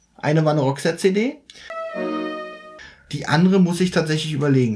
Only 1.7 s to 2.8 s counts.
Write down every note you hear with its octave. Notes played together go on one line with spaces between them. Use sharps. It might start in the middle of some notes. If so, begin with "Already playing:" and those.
Already playing: E5
F#3 A#3 D#4 D#5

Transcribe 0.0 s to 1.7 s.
Eine war eine Roxette-CD.